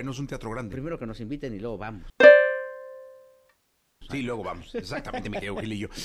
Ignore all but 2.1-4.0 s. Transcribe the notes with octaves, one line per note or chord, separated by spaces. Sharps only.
C5 D5